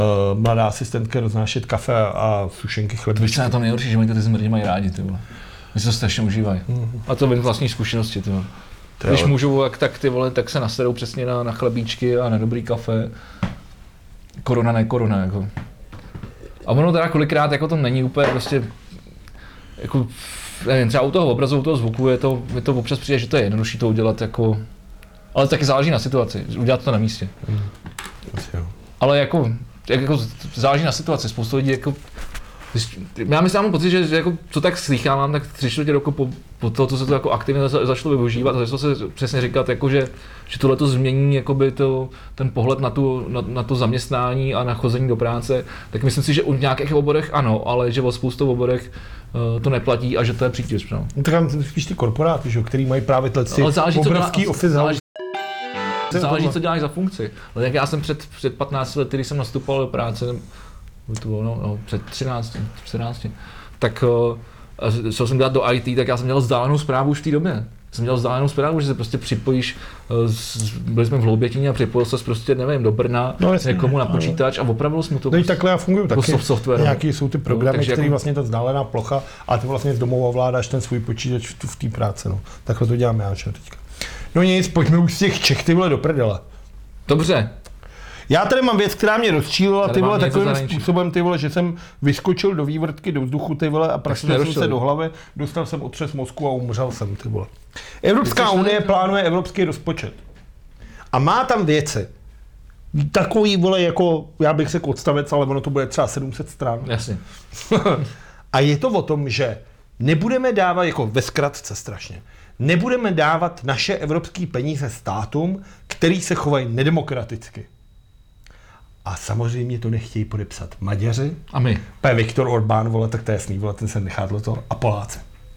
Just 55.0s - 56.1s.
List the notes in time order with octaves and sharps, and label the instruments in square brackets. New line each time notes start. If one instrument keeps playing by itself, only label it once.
[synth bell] F#4 D#5
[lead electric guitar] G4 [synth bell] G5 G6 F#7
[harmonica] B3
[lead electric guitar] G2 [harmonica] A4 B4
[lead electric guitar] C#5 D5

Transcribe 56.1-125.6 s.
záleží, tohle. co děláš za funkci. Ale jak já jsem před, před 15 lety, když jsem nastupoval do práce, to bylo, no, no, před 13, 14, tak a šel jsem dělat do IT, tak já jsem měl vzdálenou zprávu už v té době. Jsem měl vzdálenou zprávu, že se prostě připojíš, eh, byli jsme v Hloubětíně a připojil se prostě, nevím, do Brna, No, jasně, někomu na ano. počítač a opravil jsem mu to. No i takhle já funguju Jako taky. soft- software, no. Nějaký jsou ty programy, takže které jako- vlastně ta vzdálená plocha, a ty vlastně z domova ovládáš ten svůj počítač v, tu- v té práci. No. Takhle to děláme já že teďka. No nic, pojďme už z těch Čech ty vole do prdele. Dobře, Já tady mám věc, která mě rozčílila ty vole takovým zahraničí. způsobem, ty vole, že jsem vyskočil do vývrtky, do vzduchu ty vole a praštil jsem se do hlavy, dostal jsem otřes mozku a umřel jsem ty vole. Evropská unie plánuje evropský rozpočet. A má tam věci. Takový, vole, jako, já bych řekl odstavec, ale ono to bude třeba 700 stran. jasně. A je to o tom, že nebudeme dávat, jako ve zkratce strašně, nebudeme dávat naše evropské peníze státům, který se chovají nedemokraticky. A samozřejmě to nechtějí podepsat Maďaři, A my. P. Viktor Orbán, vole, tak to je jasný, vole, ten se nechá to, a Poláci.